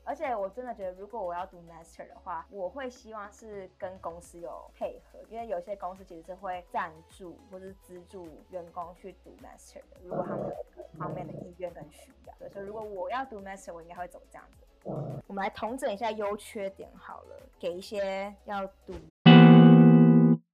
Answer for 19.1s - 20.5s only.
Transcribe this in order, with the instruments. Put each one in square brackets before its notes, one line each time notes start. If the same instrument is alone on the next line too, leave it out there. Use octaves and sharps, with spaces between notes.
[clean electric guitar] E3 A#3 B3 G4 C5 F#5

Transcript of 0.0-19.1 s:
而且我真的觉得，如果我要读 master 的话，我会希望是跟公司有配合，因为有些公司其实是会赞助或者是资助员工去读 master 的。如果他们有这个方面的意愿跟需要，对，所以如果我要读 master，我应该会走这样子。我们来统整一下优缺点好了，给一些要读